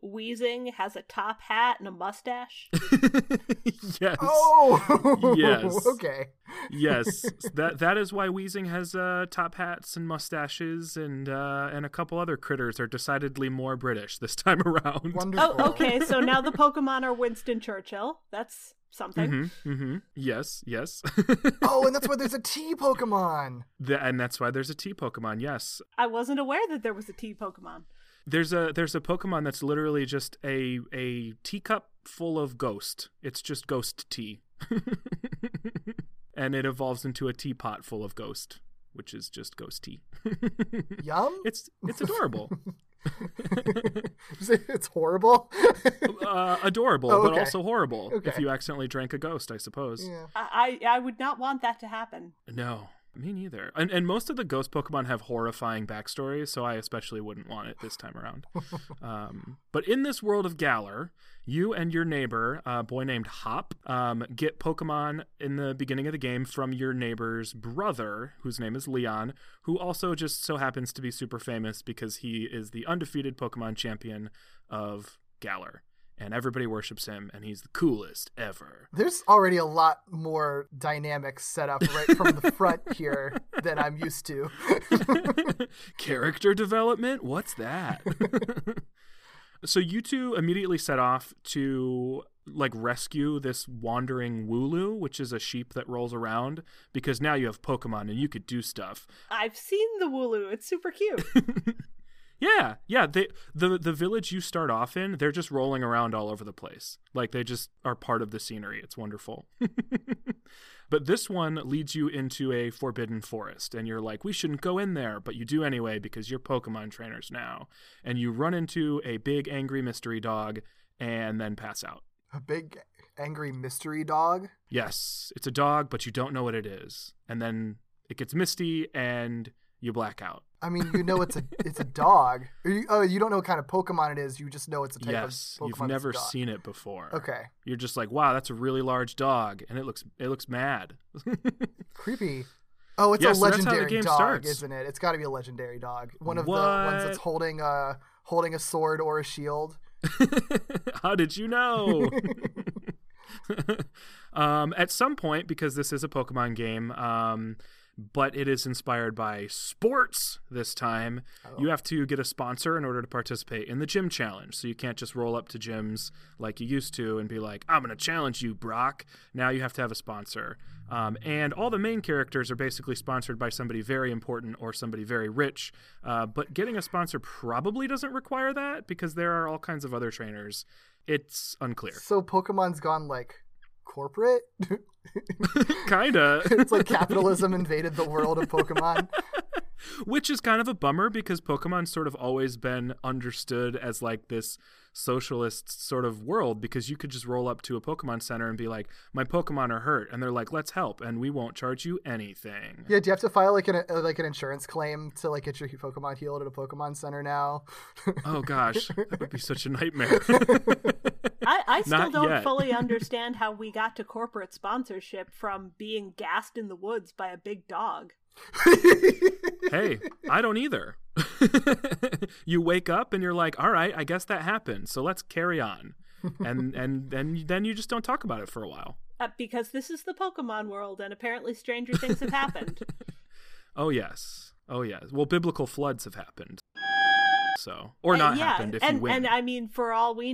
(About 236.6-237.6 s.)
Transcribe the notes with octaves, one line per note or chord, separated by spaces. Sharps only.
G5 G#6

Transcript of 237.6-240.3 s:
so or not yeah, happened if and, you win. And I mean, for all we